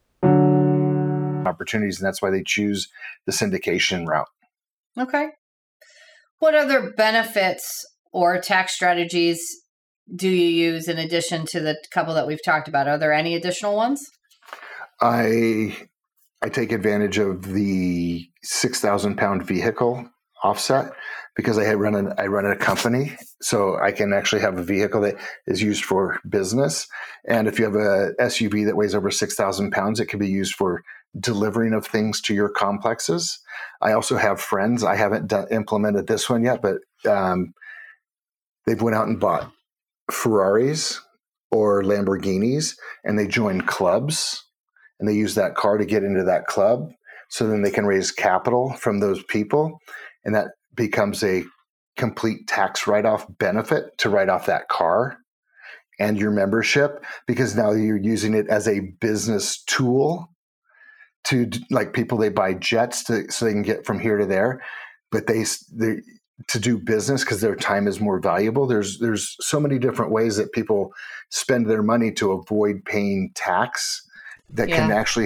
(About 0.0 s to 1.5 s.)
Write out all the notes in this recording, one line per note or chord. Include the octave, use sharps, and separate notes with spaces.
D3 F#3